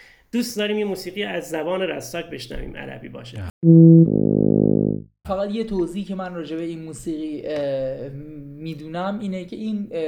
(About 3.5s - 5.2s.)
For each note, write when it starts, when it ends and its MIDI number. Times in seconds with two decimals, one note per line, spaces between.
3.64 4.04 52
4.06 4.95 32